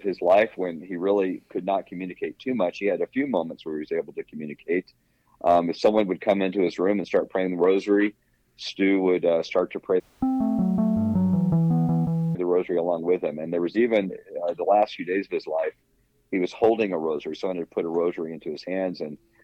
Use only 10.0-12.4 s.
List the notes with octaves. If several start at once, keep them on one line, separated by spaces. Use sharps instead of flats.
C4
A3
F#3
A3
G2
F#3
E3
E3
B3
E3
E3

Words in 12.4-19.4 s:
the rosary along with him. And there was even uh, the last few days of his life, he was holding a rosary. Someone had put a rosary into his hands, and